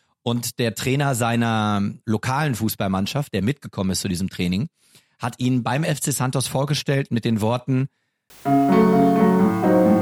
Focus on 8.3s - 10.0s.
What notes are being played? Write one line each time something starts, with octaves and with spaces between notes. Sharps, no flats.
C#3
F#3 A3
C#3
F#3 A3
A2
F#3 C4 D#4 F#4
A2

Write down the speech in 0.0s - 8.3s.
Und der Trainer seiner lokalen Fußballmannschaft, der mitgekommen ist zu diesem Training, hat ihn beim FC Santos vorgestellt mit den Worten,